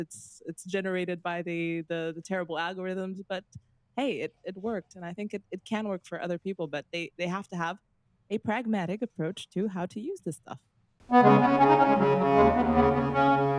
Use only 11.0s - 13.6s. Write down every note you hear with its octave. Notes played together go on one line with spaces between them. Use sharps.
B3
C#3 G#3
C#3 B3
C#3 C#4
D#4
C#3 C#4
G#3
C#3 F#3
C#3 F#3
D#2 G#3
D#2 B3
C#3 B3
C#3 B3
C#3 C#4
C#3